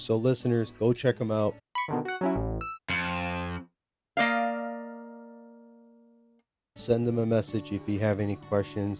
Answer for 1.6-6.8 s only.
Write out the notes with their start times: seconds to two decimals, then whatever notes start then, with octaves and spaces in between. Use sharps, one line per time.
1.75 B5 C#6
1.88 B2 D3 D#3
2.05 F#4 F#5
2.21 F#3 C#4 E4
2.36 A1
2.61 E6
2.90 F2
4.17 A#3 D5 D#5 F5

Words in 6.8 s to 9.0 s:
Send them a message if you have any questions.